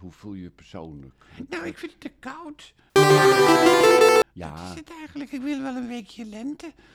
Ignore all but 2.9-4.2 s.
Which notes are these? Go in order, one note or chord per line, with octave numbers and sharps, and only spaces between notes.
D3 G4
D3 F3
C3
B2
E4
F4
A4
A4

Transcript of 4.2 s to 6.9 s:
Ja. Dat is het eigenlijk. Ik wil wel een weekje lente.